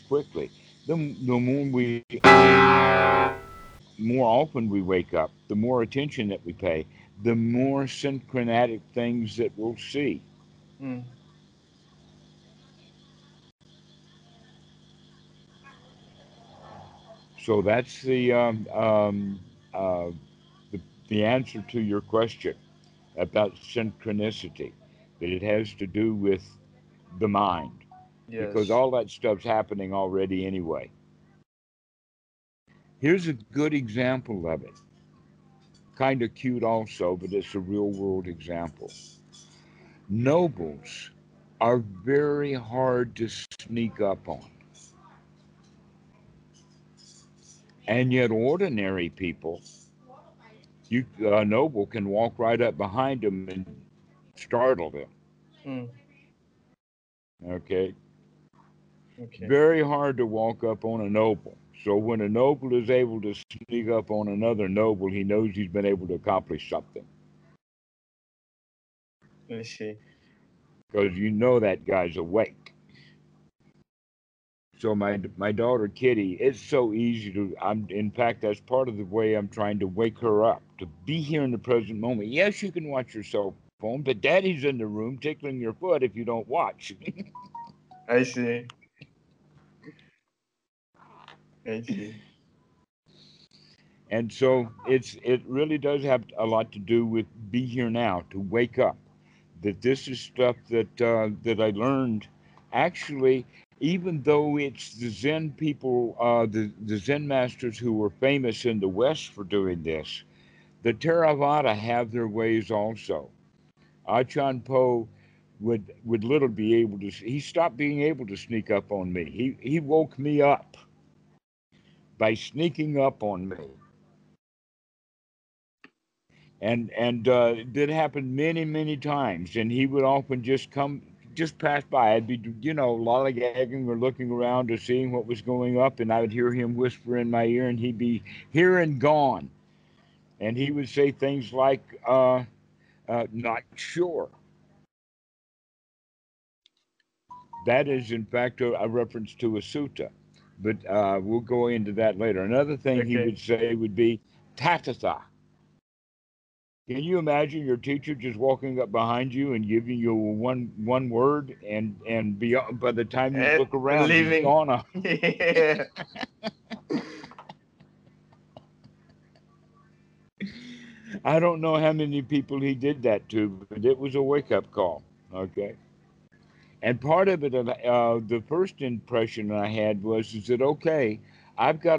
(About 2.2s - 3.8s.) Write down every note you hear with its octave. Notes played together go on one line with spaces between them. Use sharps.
F#2 C3 G4 G#5 E6 B6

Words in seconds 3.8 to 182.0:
more often we wake up, the more attention that we pay, the more synchronatic things that we'll see. Mm. So that's the um, um, uh, the, the answer to your question about synchronicity. That it has to do with the mind Yes. because all that stuff's happening already anyway. Here's a good example of it. Kind of cute also, but it's a real world example. Nobles are very hard to sneak up on. And yet, ordinary people, you a noble can walk right up behind them and startle them. Mm. Okay, Okay. very hard to walk up on a noble. So when a noble is able to sneak up on another noble, he knows he's been able to accomplish something I see. because you know that guy's awake. So my my daughter Kitty, it's so easy to. I'm in fact that's part of the way I'm trying to wake her up to be here in the present moment. Yes, you can watch your cell phone, but Daddy's in the room tickling your foot if you don't watch. I see. And so it's it really does have a lot to do with be here now to wake up. That this is stuff that uh, that I learned. Actually, even though it's the Zen people, uh, the the Zen masters who were famous in the West for doing this, the Theravada have their ways also. Achan Po would would little be able to. He stopped being able to sneak up on me. He he woke me up by sneaking up on me. And and uh, it did happen many many times. And he would often just come just pass by. I'd be you know lollygagging or looking around or seeing what was going up. And i would hear him whisper in my ear and he'd be here and gone. And he would say things like uh, uh, not sure. That is in fact a, a reference to a sutta but uh, we'll go into that later another thing he would say would be tathata can you imagine your teacher just walking up behind you and giving you one one word, and and by the time you And look around, he's leaving. gone. uh, yeah. I don't know how many people he did that to, but it was a wake up call. Okay. And part of it, uh, the first impression I had was, is that okay? I've got